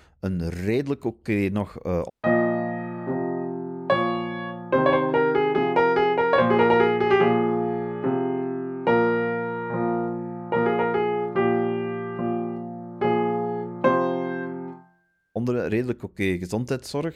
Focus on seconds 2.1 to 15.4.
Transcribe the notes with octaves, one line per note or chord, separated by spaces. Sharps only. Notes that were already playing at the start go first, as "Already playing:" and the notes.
A#2 F3 D#5
C3 F3
A#2 F3 C#5
C3 D#3 C5
C#5
C5
A#4
G#4
C3 F3 G#4
A#4
G#4
A#4
C#5
A#2 F3 C5
G#4
A#4
A#4
G#4
G#4
G4
A#2 F3 G#4
C3 F3
A#2 F3 A#4
A#2 F3
A#2 F3 A#4
G#4
A#4
G#4
A#2 F3 G4
A#2 F3
A#2 F3 G#4
C3 F3 C5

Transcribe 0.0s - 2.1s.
een redelijk oké, okay, nog